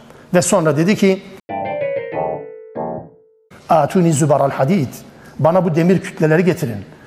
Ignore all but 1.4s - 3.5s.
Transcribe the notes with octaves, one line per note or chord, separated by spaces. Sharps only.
G2 E3 A3 D4 D5 E5
C5 D5
B4 C#5
A#4 C5
D#2 C#3 F3 A#3 A4 B4
D#2 C#3 F3 A#3